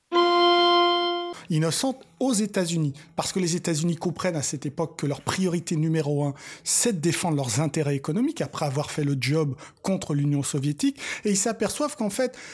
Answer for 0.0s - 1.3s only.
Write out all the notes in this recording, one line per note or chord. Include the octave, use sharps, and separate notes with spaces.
F4 C6